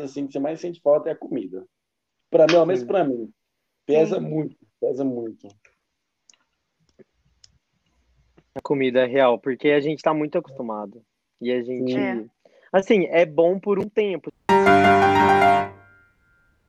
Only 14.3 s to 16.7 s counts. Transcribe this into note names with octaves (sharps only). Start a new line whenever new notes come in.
G3 A#5
G2 F5
G3 F5
G2 G5
A#5
G3
G5
F5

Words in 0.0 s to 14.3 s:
assim, que você mais sente falta é a comida. Para mim, ao menos para mim. Pesa Sim. muito, pesa muito. A comida é real, porque a gente tá muito acostumado. E a gente. É. Assim, é bom por um tempo.